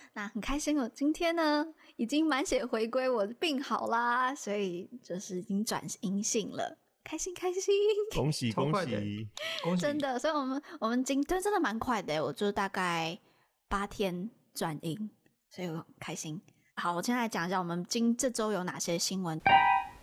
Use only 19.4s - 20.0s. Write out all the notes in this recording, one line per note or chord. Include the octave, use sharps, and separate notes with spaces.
G5 G#5 A#5 B5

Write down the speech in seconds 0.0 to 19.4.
那很开心哦，今天呢，已经满血回归，我病好啦，所以就是已经转阴性了，开心开心！恭喜恭喜恭喜！真的，所以我们我们今天真的蛮快的，我就大概八天转阴，所以我很开心。好，我现在来讲一下我们今这周有哪些新闻。